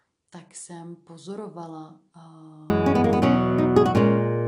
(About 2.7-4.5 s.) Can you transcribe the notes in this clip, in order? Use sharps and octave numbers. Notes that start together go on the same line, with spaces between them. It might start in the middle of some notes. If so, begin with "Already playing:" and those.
Already playing: F#2 E3 G#3
C#4
B3
A#3
B3
E2 B2 F#3 C#4
D#4
G#4
F#4
A#2 G#3 C#4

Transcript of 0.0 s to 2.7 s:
Tak jsem pozorovala,